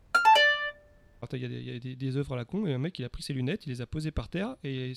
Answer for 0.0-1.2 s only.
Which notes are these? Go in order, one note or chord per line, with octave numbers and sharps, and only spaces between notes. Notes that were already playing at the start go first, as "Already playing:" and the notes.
F6
A5
D5